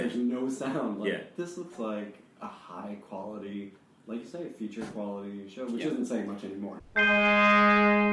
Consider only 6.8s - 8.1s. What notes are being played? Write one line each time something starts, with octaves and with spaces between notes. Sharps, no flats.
G#3 G6 C7 D#7 G7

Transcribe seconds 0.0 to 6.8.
there's no sound, like Yeah. this looks like a high quality, like you say, feature quality show, which Yeah. isn't saying much anymore.